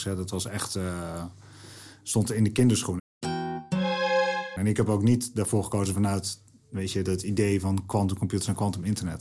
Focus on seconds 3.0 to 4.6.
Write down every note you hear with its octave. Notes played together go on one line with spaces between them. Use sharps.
E2 F#4 G5
F#3 C5 G#5 G#6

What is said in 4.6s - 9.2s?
En ik heb ook niet daarvoor gekozen vanuit weet je, dat idee van quantumcomputers en quantum internet.